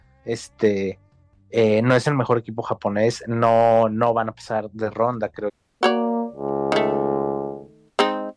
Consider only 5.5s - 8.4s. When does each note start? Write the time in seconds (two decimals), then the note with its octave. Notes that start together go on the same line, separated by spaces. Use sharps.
5.83 A#3 F#4 C#5 D5
6.32 C#2
6.72 D#3 A3
7.99 G#3 C4 D#4